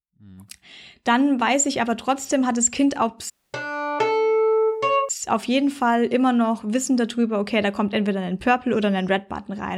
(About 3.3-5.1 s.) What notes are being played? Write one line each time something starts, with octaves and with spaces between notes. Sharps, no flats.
D4
A4
C#5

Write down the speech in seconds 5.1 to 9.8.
auf jeden Fall immer noch Wissen darüber, okay, da kommt entweder ein Purple oder ein Red Button rein.